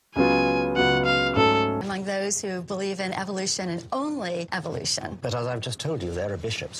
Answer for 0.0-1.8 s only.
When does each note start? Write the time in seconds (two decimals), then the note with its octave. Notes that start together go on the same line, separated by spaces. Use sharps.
0.16 C#2 C#3 F#3 B3 F4 G#5
0.76 C#2 C#3 F#3 B3 F4 F#5
1.06 F5
1.36 G#2 F#3 A3 C#4 A4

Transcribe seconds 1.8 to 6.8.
among those who believe in evolution and only evolution. But as I've just told you, there are bishops